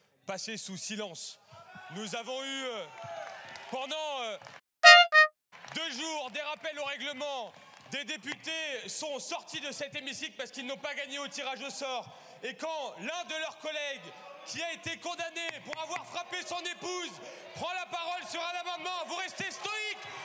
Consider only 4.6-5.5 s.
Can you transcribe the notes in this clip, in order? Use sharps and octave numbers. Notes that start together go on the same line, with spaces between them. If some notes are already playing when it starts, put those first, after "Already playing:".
D#5 F5
D#5